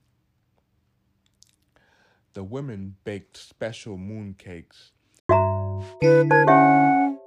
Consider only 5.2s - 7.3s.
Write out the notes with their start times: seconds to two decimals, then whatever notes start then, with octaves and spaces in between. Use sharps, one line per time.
5.29 G2 F#4 E5 A#5
6.02 D3 E4 B4
6.31 A#4 C5 A5 G#6
6.47 C#4 G4 C#5 E5 F#5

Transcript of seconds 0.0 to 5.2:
The women baked special mooncakes,